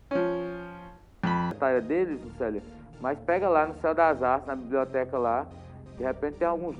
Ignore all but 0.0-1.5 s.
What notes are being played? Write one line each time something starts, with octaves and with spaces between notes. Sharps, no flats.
F3 C#4
F2 B5